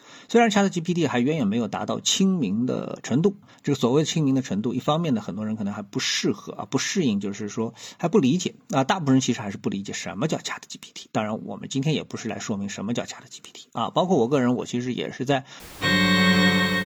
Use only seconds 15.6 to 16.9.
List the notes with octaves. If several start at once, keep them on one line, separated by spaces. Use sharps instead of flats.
G2 D3 F#3 C5 C#6 A#6